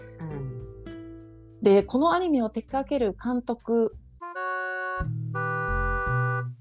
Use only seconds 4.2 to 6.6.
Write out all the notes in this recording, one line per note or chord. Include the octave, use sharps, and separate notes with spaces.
F4
F#4 C#5 F#6
A#2 D#3
G4 B4
F1
B2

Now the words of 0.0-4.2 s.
うん、で、このアニメを手掛ける監督